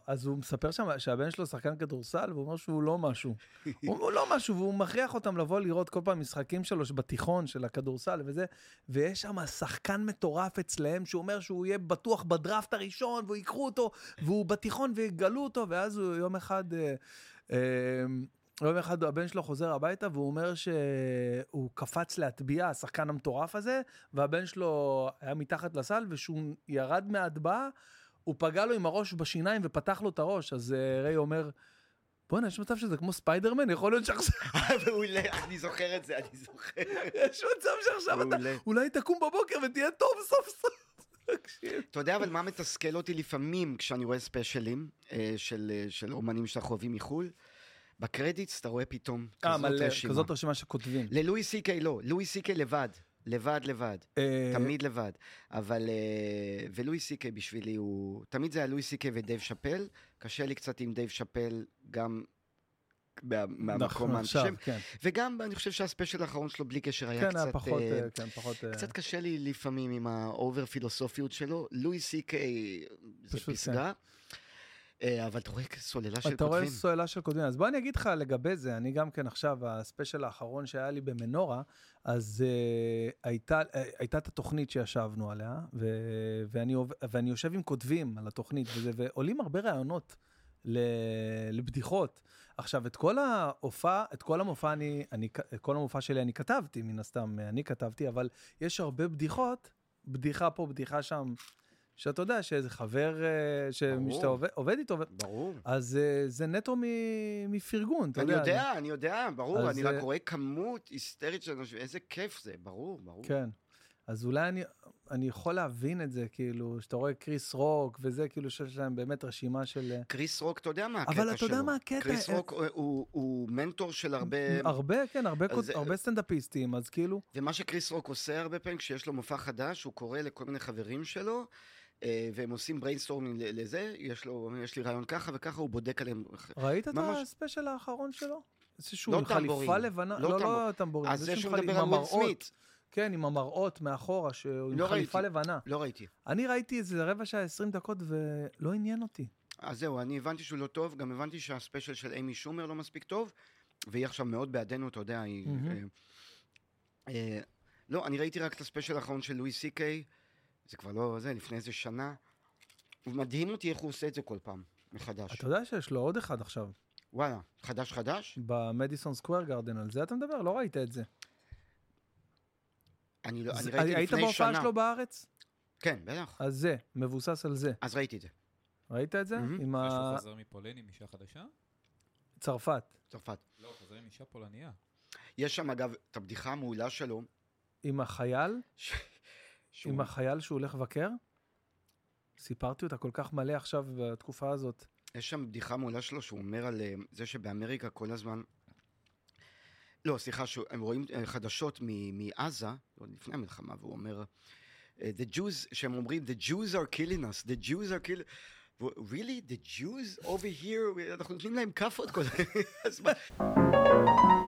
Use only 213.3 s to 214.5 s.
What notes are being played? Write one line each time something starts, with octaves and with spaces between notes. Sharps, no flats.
G#1
F#2 C#3 F3
A#1 C#5
C#5
A#2 G#3 B4
A#1 A#5
B5
F#3
A#5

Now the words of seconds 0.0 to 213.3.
אז הוא מספר שם שהבן שלו שחקן כדורסל, והוא אומר שהוא לא משהו. הוא לא משהו, והוא מכריח אותם לבוא לראות כל פעם משחקים שלו בתיכון של הכדורסל וזה, ויש שם שחקן מטורף אצלהם, שהוא אומר שהוא יהיה בטוח בדראפט הראשון, והוא ייקחו אותו, והוא בתיכון ויגלו אותו, ואז הוא יום אחד... אה, אה, יום אחד הבן שלו חוזר הביתה והוא אומר שהוא קפץ להטביע, השחקן המטורף הזה, והבן שלו היה מתחת לסל, וכשהוא ירד מההטבעה, הוא פגע לו עם הראש בשיניים ופתח לו את הראש, אז אה, ריי אומר, בואנה, יש מצב שזה כמו ספיידרמן, יכול להיות שעכשיו, מעולה, אני זוכר את זה, אני זוכר. יש מצב שעכשיו אתה. אולי תקום בבוקר ותהיה טוב סוף סוף. אתה יודע אבל מה מתסכל אותי לפעמים כשאני רואה specialים אה, של, אה, של אומנים שאנחנו אוהבים מחו"ל? ב credits אתה רואה פתאום אה, כזאת מלא, רשימה. כזאת רשימה שכותבים. ללואי סי קיי לא, לואי סי קיי לבד. לבד לבד, אה, תמיד לבד. אבל, אה, ולואי סי קיי בשבילי הוא, תמיד זה היה לואי סי קיי ודייב שאפל, קשה לי קצת עם דייב שאפל, גם מה- מהמקום נכון, האנטישמי. כן. וגם אני חושב שה special האחרון שלו בלי קשר היה כן, קצת... פחות, אה, כן, פחות... קצת קשה לי לפעמים עם ה over פילוסופיות שלו. לואי סי קיי זה פסגה, אה, אבל אתה רואה סוללה של אתה רואה כותבים. סוללה של כותבים. אז בוא אני אגיד לך לגבי זה, אני גם כן עכשיו, ה special האחרון שהיה לי במנורה, אז uh, הייתה, uh, הייתה את התוכנית שישבנו עליה, ו, ואני, ואני יושב עם כותבים על התוכנית, וזה, ועולים הרבה רעיונות. לבדיחות. עכשיו, את כל ההופעה, את כל המופע אני, אני, את כל המופע שלי אני כתבתי, מן הסתם, אני כתבתי, אבל יש הרבה בדיחות, בדיחה פה, בדיחה שם, שאתה יודע שאיזה חבר אה. שאתה עובד, עובד איתו, ברור. אז אה, זה נטו מפרגון, אתה אני יודע. יודע, אני יודע, ברור, אני רק אה, רואה כמות היסטרית של אנשים, איזה כיף זה, ברור, ברור. כן. אז אולי אני, אני יכול להבין את זה, כאילו, שאתה רואה קריס רוק וזה, כאילו שיש להם באמת רשימה של... קריס רוק, אתה יודע מה הקטע אבל שלו. אתה יודע מה הקטע? קריס אה, רוק הוא- הוא- הוא מנטור של הרבה... הרבה, כן, הרבה, אז הרבה סטנדאפיסטים, אז כאילו, ומה שקריס רוק עושה הרבה פעמים, כשיש לו מופע חדש, הוא קורא לכל מיני חברים שלו, והם עושים brainstorming לזה, יש לו, יש לי רעיון ככה וככה, הוא בודק עליהם. ראית את ממש- הספיישל האחרון שלו? שהוא לא עם חליפה. לבנה, לא לא, טמבור- לא טמבורין, אז זה שהוא עם מדבר על וויל סמית. כן, עם המראות מאחורה, שהוא עם לא חליפה ראיתי. לבנה. לא ראיתי. אני ראיתי איזה רבע שעה, 20 דקות, ולא עניין אותי. אז זהו, אני הבנתי שהוא לא טוב, גם הבנתי שהספיישל של איימי שומר לא מספיק טוב, והיא עכשיו מאוד בעדנו, אתה יודע, היא... מהמם. אה, אה, לא, אני ראיתי רק את הספיישל האחרון של לואי סי קיי, זה כבר לא זה, לפני איזה שנה. ומדהים אותי איך הוא עושה את זה כל פעם, מחדש. אתה יודע שיש לו עוד אחד עכשיו, וואלה, חדש חדש? במדיסון סקוויר גרדן, על זה אתה מדבר? לא ראית את זה. אני, לא, זה- אני ראיתי היית לפני בהופעה שנה. שלו בארץ? כן, בטח. אז זה, מבוסס על זה. אז ראיתי את זה. ראית את זה? מהמם. עם ה- חוזר מפולין עם אישה חדשה? צרפת. צרפת. לא, חוזר עם אישה פולניה. יש שם, אגב, את הבדיחה המעולה שלו, עם החייל. שהוא... עם החייל שהוא הולך לבקר. סיפרתי אותה כל כך מלא עכשיו בתקופה הזאת. יש שם בדיחה מעולה שלו, שהוא אומר על אה, זה שבאמריקה כל הזמן... לא, סליחה, הם רואים אה, חדשות מ- מעזה, עוד לפני המלחמה, והוא אומר, אה, The Jews, שהם אומרים, The Jews are killing us, The Jews are killing... really? The Jews over here, אנחנו נותנים להם כאפות כל הזמן.